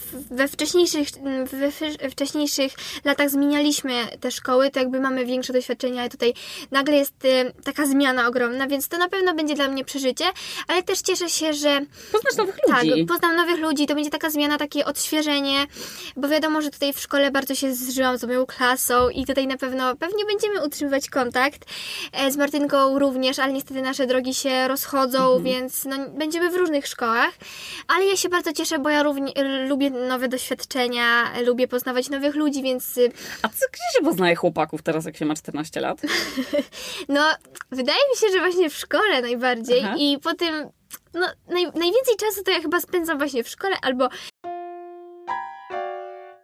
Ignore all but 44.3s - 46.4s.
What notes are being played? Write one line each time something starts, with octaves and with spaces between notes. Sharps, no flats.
F4
G5 A#5 B5 G#6
F#4 D5 F5 G5